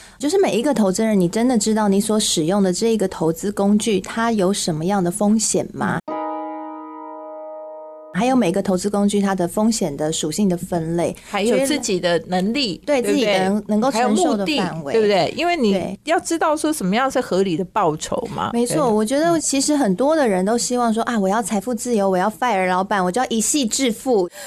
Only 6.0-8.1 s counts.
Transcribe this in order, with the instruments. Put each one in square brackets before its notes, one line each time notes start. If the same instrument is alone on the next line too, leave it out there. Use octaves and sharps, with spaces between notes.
[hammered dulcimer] D#4 A#4 B4 G#5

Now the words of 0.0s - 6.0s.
就是每一个投资人，你真的知道你所使用的这一个投资工具它有什么样的风险吗？